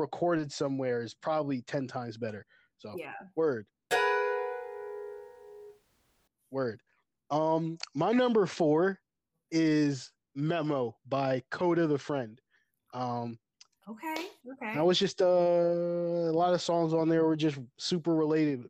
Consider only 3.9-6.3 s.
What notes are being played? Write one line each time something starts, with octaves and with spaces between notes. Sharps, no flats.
G#4 A#4 B4 F#5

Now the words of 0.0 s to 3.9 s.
recorded somewhere is probably 10 times better. So Yeah. word,